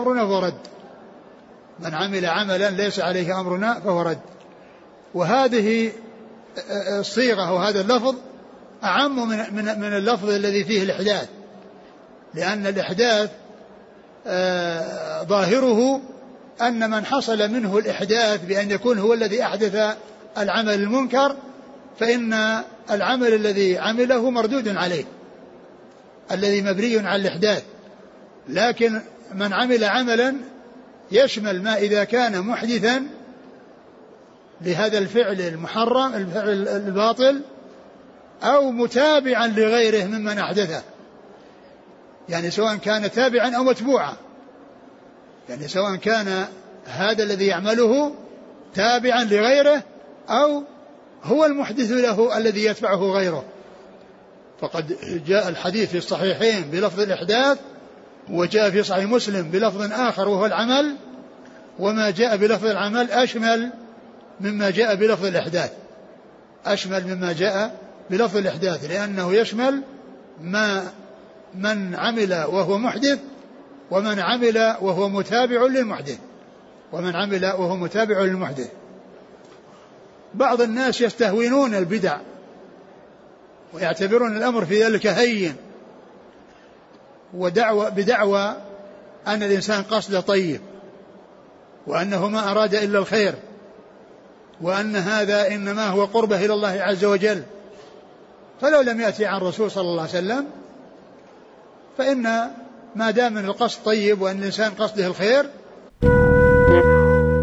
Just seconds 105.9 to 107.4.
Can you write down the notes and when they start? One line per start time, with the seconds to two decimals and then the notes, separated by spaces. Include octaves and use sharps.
106.03 D#1 C#2 B4
106.68 F2 F3
106.84 D#2